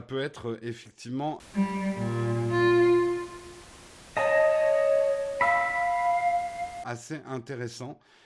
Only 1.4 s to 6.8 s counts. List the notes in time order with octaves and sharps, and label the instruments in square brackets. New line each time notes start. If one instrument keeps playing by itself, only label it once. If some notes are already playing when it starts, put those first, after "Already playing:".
[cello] G3
A#2
F4
[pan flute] C#5 [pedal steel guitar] D#5 A5
[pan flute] F5 [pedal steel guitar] B5 E6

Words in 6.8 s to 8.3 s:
assez intéressant.